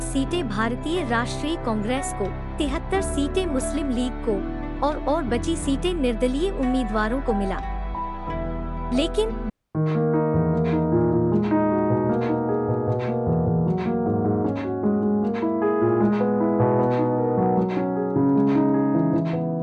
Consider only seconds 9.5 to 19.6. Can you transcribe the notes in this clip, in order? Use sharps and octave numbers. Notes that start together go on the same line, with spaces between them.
D#3
A#3
D#4
E2
A#3
D#4
A#2
A#2
G#3
D#4
F#4
B2
A#3
D#4
G#4
B2
B2
A#3
E2
E2
F#3
A#3
G#2
G#2
C#4
F#4
G#3
G#3
A#3
E4
G#4
A#2
G#3
B3
E4
B2
B3
D#4
A#4
F#3
F#3
C#4
G#4
C#3
G#3
D#4
G#4
E3
E3
B3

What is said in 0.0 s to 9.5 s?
सीटें भारतीय राष्ट्रीय कांग्रेस को, तिहत्तर सीटें मुस्लिम लीग को और और बची सीटें निर्दलीय उम्मीदवारों को मिला। लेकिन